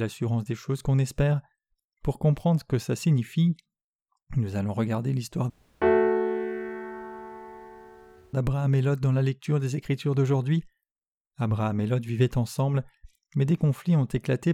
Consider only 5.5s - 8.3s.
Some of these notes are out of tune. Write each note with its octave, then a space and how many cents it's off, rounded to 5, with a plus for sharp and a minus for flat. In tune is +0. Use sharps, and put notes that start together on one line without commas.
A3 +0 F#4 +0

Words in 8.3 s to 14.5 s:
d'Abraham et Lot dans la lecture des Écritures d'aujourd'hui. Abraham et Lot vivaient ensemble, mais des conflits ont éclaté